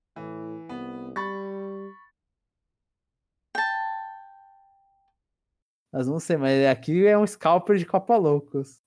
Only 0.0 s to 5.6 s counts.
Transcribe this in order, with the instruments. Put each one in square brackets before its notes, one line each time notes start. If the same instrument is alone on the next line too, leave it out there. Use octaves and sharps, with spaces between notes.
[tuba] A2 [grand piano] E3
[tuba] C2 [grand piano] B3
[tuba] G3 [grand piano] B5 C#6 A6
[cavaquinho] G5 A5